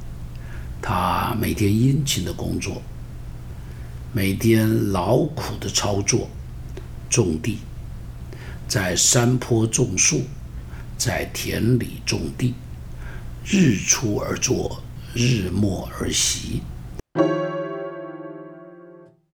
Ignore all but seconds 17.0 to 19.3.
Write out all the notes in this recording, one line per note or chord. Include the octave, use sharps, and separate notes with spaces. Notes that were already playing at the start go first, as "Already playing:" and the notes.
D#3 F3 E4 G4 C#5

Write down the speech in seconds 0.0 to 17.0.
他每天殷勤的工作，每天劳苦的操作。种地，在山坡种树，在田里种地，日出而作，日没而息，